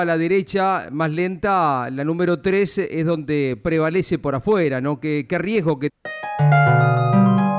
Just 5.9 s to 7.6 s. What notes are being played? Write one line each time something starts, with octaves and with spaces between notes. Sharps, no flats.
D#5
G#5
D3
F5
B2
D#6
D#6
G3
C6
G#5